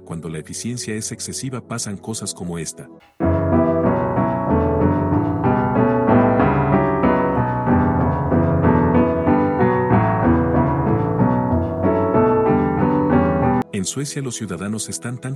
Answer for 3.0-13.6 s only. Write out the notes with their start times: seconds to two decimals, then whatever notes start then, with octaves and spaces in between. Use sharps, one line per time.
3.20 F#1 F#2 C#3 E3
3.52 F#2 E3 B3 E4 G4
3.84 C#2 B2 F#3 C#4
4.16 B2 F#3 C#4 E4
4.47 E1 E2 D3 A3 C#4
4.79 F#1 E2 D3 F#3
5.11 A1 G2 E3
5.44 C#2 B2 G3
5.75 B2 A3 C#4
6.07 B1 A2 G3 B3
6.39 D2 C#3 G3
6.71 G2 F#3 C#4 E4 G4
7.03 C#2 C#3 F#3 B3 E4
7.35 B1 B2 F#3 B3
7.67 F#1 E2 B2 G3 D4
7.98 E1 D2 C#3
8.31 F#1 E2 C#3 E3
8.63 E2 B2 F#3 A3 D4
8.94 F#2 E3 B3
9.26 G2 D3 G3 B3
9.58 B2 F#3 B3 F#4
9.90 A1 A2 F#3
10.22 E1 E2 C#3 E3 B3
10.54 E1 D2 C#3 E3
10.86 A1 G2 E3 A3
11.18 B1 B2 F#3 C#4
11.50 G1 F#2 E3
11.82 G2 F#3 C#4 E4 A4
12.14 B1 B2 A3 E4 A4
12.46 E2 D3 G3
12.77 G2 D3 F#3 B3
13.10 E2 D3 G3 C#4
13.42 B2 G3 B3